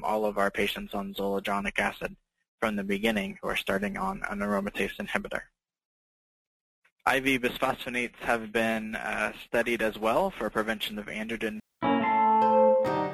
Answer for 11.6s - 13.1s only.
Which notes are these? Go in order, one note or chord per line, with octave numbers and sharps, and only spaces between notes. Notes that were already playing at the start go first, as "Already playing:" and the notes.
A#3 C#4 E4
A3 A5 C6
C5
F#2 D3 D#4 G4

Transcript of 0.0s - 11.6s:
all of our patients on zoledronic acid from the beginning who are starting on an aromatase inhibitor. IV bisphosphonates have been uh, studied as well for prevention of androgen